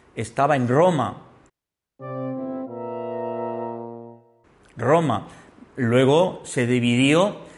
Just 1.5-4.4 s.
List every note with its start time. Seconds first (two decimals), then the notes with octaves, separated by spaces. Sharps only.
2.00 C3 C4 D5
2.35 G1 E4
2.68 A#2 B4 E5 A#5